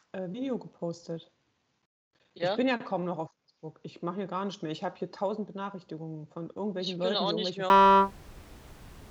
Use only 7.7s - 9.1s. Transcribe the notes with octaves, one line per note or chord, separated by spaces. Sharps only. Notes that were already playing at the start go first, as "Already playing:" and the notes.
Already playing: G3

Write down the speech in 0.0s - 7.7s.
äh, Video gepostet. ja? Ich bin ja kaum noch auf Facebook. Ich mache hier gar nicht mehr. Ich habe hier tausend Benachrichtigungen von irgendwelchen ich bin Leuten, auch die nicht irgendwelche, mehr